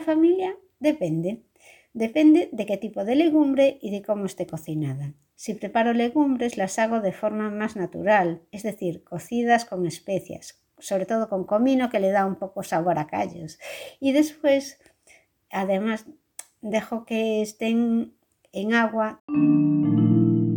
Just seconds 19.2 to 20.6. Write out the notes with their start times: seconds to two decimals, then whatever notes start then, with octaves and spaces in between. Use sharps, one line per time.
19.29 D4
19.34 D#3 F#3 A#3 C#4
19.83 A#2 F3 A3 D#4
19.98 E4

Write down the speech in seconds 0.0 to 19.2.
familia depende. Depende de qué tipo de legumbre y de cómo esté cocinada. Si preparo legumbres las hago de forma más natural, es decir, cocidas con especias, sobre todo con comino que le da un poco sabor a callos. Y después, además, dejo que estén en agua